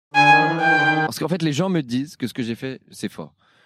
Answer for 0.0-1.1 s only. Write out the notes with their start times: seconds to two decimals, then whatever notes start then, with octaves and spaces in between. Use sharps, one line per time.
0.14 D3 G#5
0.30 D#3
0.40 F3
0.45 E3
0.60 E3 G5
0.68 D#3
0.76 D3
0.83 D#3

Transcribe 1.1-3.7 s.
Parce qu'en fait, les gens me disent que ce que j'ai fait, c'est fort.